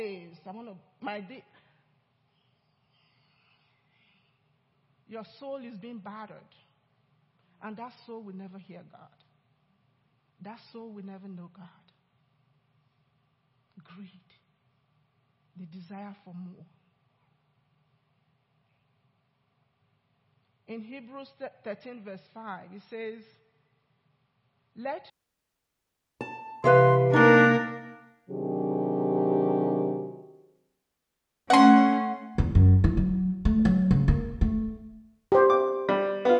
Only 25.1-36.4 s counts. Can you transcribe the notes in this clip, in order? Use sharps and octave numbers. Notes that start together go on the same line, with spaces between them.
A5
C3 E3 G4 B4 F5 C6 F#6
A#3 C4 D4 D#4 A#4
C3 D#3 F#3 D4 G4 G#4
A3 C#4 F#5 C6
E2
F#2
E3
F#3
A3
F#3
C#3
A#3
A3
G4 C5
D6
G3
B3 F4